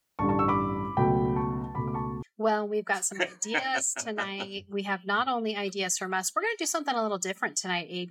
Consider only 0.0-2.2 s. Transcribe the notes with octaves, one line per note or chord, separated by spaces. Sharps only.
A1 G2 D3 G3 A5 C#6
A5 C#6
C#6 E6
B5 D6
C#2 B2 F#3 A3 G5 B5
A5 C#6
C#2 B2 A3 B5 D6
D6
A5 C#6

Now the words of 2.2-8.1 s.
Well, we've got some ideas tonight. We have not only ideas from us, we're going to do something a little different tonight, Abe.